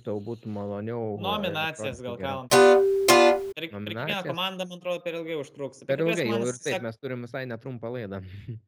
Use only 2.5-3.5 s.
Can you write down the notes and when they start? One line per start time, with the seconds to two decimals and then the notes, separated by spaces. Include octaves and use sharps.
2.51 B3 D4 F4 G4
3.08 B3 D4 F4